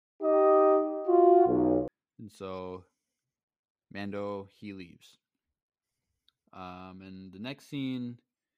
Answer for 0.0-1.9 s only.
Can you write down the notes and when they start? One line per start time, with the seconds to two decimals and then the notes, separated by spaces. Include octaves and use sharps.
0.22 D#4 G4 D#5
1.07 F4 F#4
1.47 B1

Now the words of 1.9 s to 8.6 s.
And so, Mando he leaves. Um, and the next scene